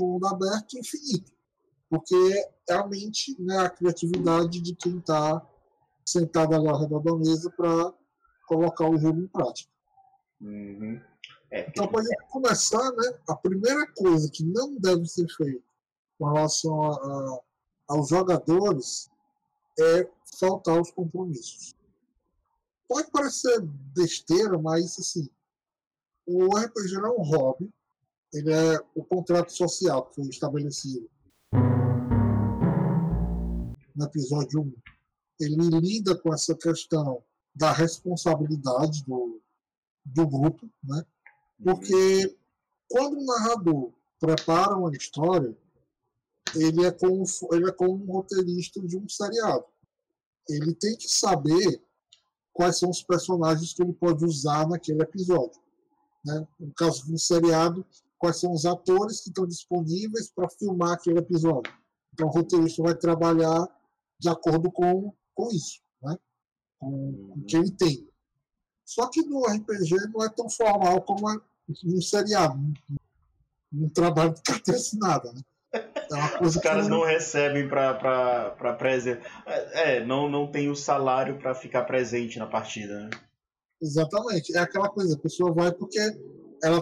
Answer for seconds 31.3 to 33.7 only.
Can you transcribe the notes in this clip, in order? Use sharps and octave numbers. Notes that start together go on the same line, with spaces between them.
G#2 C3 B3
C2 G#2 A#3
C3 D#3 E3 F#3
A#1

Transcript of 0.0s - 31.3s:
um mundo aberto infinito, porque é a mente, né, a criatividade de quem está sentado ali ao redor da mesa para colocar o jogo em prática. Uhum. É, Então, para gente começar, né, a primeira coisa que não deve ser feita com relação a, a- aos jogadores é faltar os compromissos. pode parecer besteira, mas assim, o RPG é um hobby, ele é o contrato social que foi estabelecido